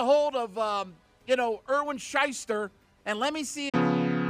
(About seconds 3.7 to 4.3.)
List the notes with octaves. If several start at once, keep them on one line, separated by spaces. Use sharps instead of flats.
C#3 F3 B3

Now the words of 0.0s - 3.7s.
a hold of um, you know Irwin Schyster and let me see